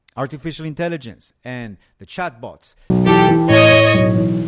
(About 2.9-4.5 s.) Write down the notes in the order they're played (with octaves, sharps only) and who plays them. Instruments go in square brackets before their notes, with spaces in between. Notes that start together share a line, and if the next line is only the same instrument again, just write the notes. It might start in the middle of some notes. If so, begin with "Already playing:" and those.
Already playing: [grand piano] B1
[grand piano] E3 [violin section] G4 A4
[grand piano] E3
[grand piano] A2 [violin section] C#5 D#5
[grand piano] A2
B1
E3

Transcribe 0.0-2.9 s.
Artificial intelligence and the chatbots